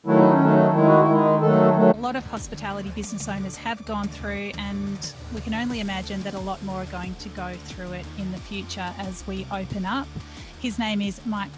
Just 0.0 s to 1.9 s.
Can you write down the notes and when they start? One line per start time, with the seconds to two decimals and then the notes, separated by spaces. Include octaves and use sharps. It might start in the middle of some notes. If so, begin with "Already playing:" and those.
0.06 D#3 F#3 A3 E4
0.19 D#4
0.32 C#4
0.40 D#3 F#3 A3 D#4
0.73 D#3 G#3 E4
0.87 F#4
1.00 E4
1.08 D#3 G#3
1.41 D#3 F#3 A3 A4
1.76 D#3 F#3 A3